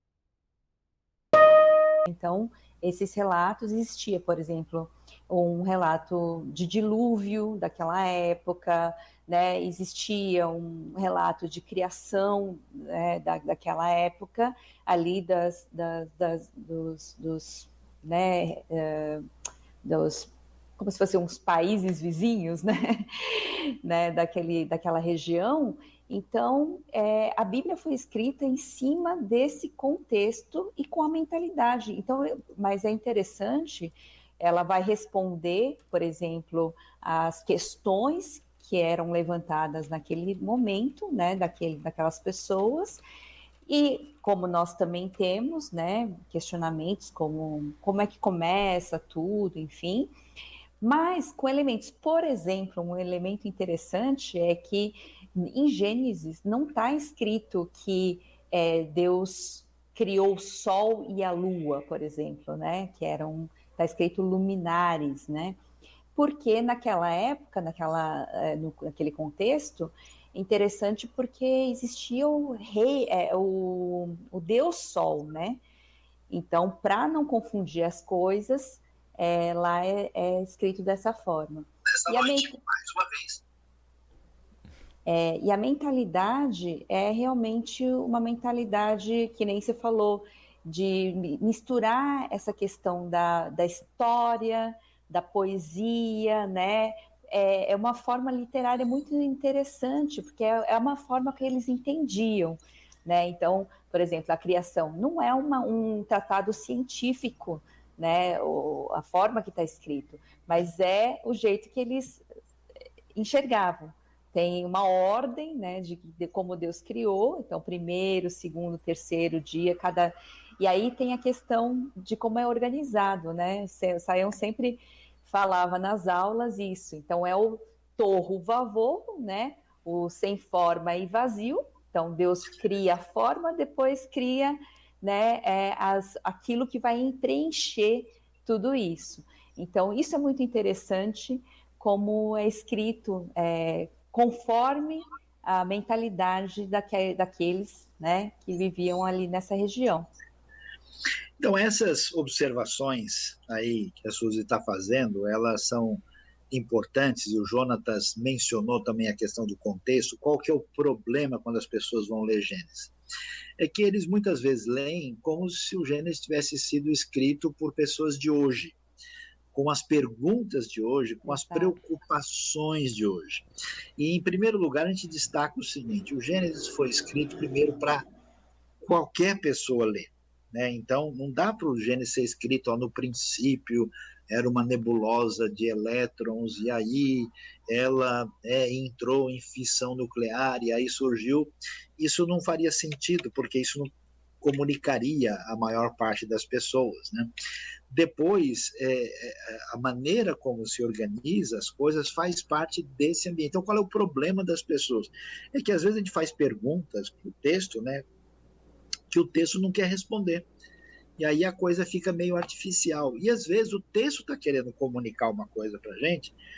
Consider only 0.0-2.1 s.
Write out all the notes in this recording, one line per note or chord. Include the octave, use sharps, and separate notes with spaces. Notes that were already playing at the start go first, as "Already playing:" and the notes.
D#5